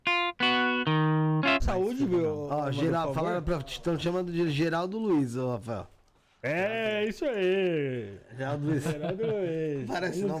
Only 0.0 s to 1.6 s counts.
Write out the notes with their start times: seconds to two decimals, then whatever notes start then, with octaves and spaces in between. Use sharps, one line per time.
0.07 F4
0.40 B3 F#4
0.87 D#3
1.43 C#4 F4 E5